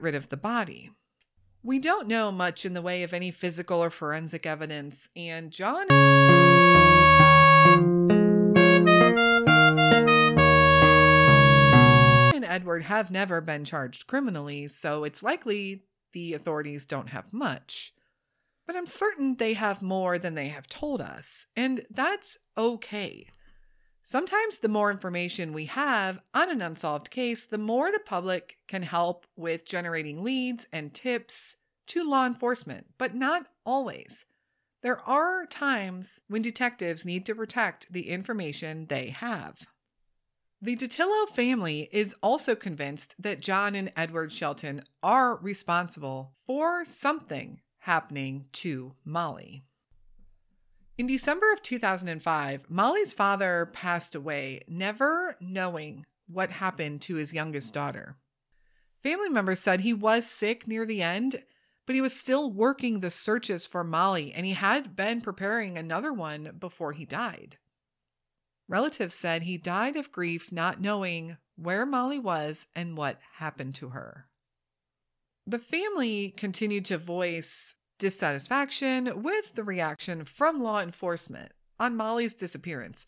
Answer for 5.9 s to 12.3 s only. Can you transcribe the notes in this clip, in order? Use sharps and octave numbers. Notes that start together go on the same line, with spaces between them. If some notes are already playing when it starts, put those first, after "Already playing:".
Already playing: C#3 C#5
F3
D#2
D#3
F3
G#3
F3 C#5
D#5
A#3
F5
D#3 F5
F5
A#3
D#5
D#2 C#5
D#3
C#2
B2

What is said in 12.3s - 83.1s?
and Edward have never been charged criminally, so it's likely the authorities don't have much. But I'm certain they have more than they have told us, and that's okay. Sometimes the more information we have on an unsolved case, the more the public can help with generating leads and tips to law enforcement, but not always. There are times when detectives need to protect the information they have. The Dattilo family is also convinced that John and Edward Shelton are responsible for something happening to Molly. In December of 2005, Molly's father passed away, never knowing what happened to his youngest daughter. Family members said he was sick near the end but he was still working the searches for Molly and he had been preparing another one before he died. Relatives said he died of grief not knowing where Molly was and what happened to her. The family continued to voice dissatisfaction with the reaction from law enforcement on Molly's disappearance,